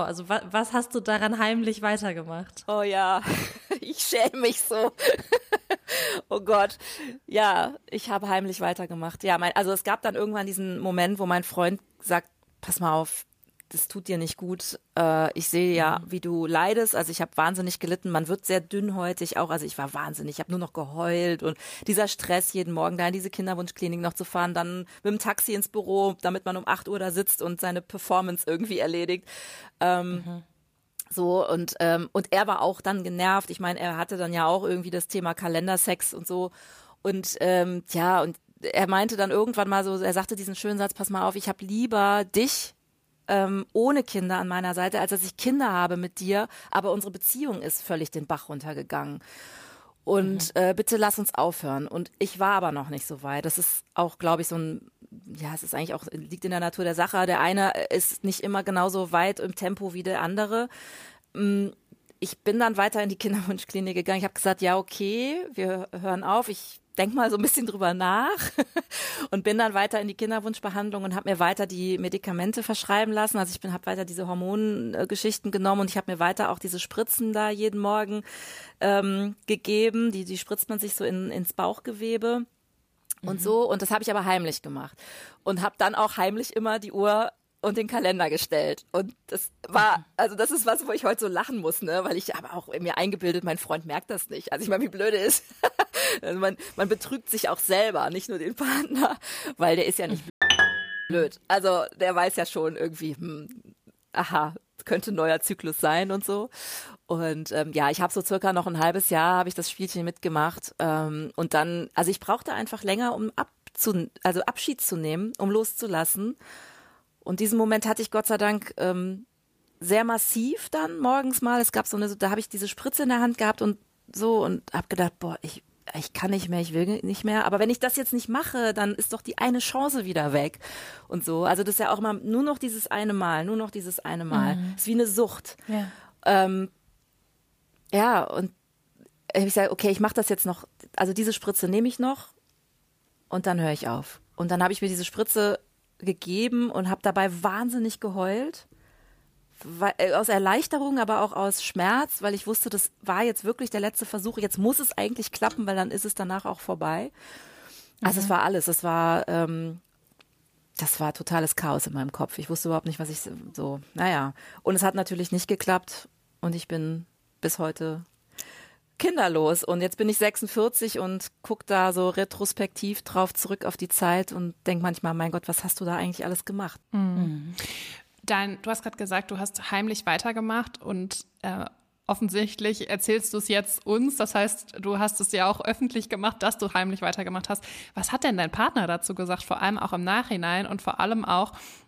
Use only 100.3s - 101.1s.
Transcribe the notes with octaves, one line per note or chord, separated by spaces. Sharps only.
A6
F#7
G#6